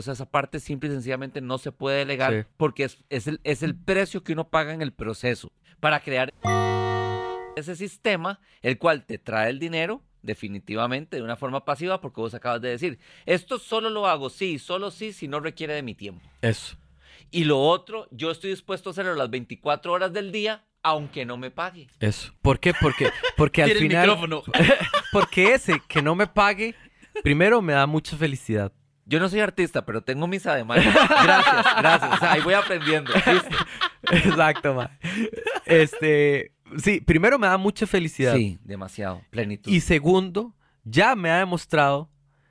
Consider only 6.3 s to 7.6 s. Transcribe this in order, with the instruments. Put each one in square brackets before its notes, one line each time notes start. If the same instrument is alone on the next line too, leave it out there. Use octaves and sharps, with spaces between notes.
[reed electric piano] G#2 [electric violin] F#4 A#4 [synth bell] F5 D6 B6